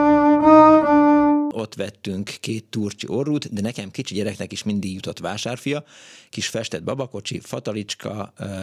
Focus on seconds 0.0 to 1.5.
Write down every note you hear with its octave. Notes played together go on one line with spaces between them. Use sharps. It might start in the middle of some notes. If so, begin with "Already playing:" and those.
Already playing: D4
D#4
D4